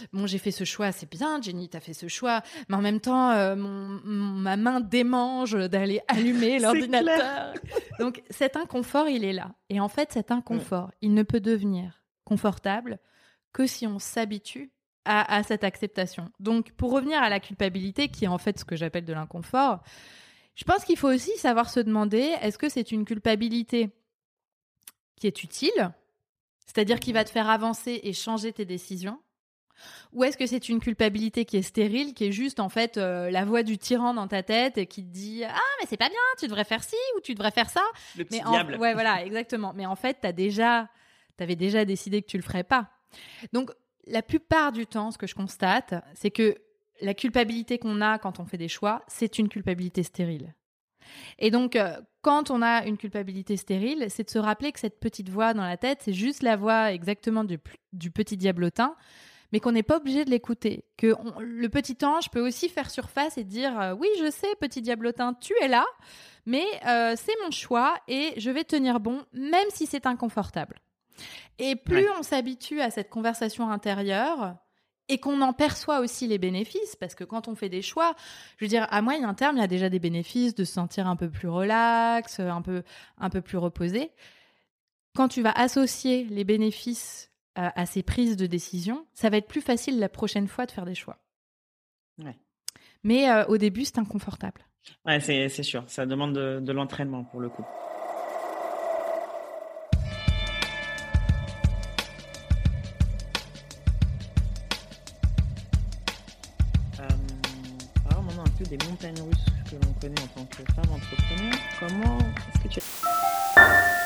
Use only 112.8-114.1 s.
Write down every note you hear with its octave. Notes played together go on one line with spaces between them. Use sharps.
F5 E6
G5
F5 F6 A6 A#6